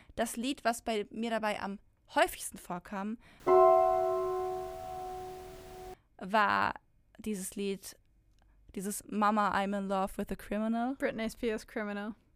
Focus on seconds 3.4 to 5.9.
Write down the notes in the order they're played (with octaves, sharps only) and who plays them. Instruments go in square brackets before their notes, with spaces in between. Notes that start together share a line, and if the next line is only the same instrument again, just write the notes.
[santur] F#4 E5 C6